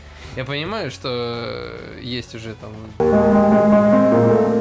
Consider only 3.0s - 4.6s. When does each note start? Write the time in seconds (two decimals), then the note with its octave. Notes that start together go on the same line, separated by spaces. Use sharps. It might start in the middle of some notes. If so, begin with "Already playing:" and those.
Already playing: D#2
3.12 G#3
3.32 G#3
3.52 G#3
3.72 G#3
3.92 C4
4.12 A#2
4.31 A3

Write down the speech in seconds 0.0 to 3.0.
Я понимаю, что есть уже там